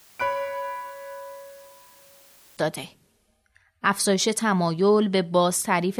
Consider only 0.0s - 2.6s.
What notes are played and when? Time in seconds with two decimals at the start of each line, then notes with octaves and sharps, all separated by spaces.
0.20 C#5 B5 F#6 D7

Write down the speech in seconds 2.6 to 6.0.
داده. افزایش تمایل به باز تعریف